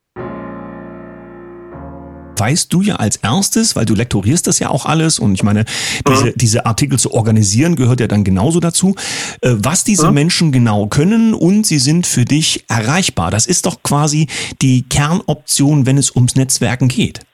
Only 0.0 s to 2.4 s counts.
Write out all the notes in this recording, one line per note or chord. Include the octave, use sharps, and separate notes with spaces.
A#1 A#2 F3 G#3 C#4
D#2 C#3 F3